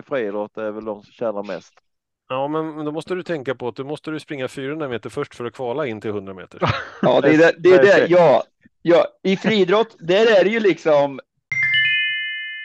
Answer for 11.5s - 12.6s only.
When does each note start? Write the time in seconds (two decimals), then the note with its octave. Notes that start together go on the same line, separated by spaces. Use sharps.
11.52 C7
11.63 A6
11.74 F#7
11.85 D#7